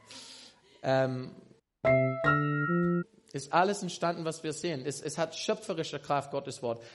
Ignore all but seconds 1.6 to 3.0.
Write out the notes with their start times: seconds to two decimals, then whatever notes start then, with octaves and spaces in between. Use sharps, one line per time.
1.85 C3 E5 C7
2.24 D3 E6 F6 A#6
2.68 F3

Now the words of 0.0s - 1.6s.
ähm,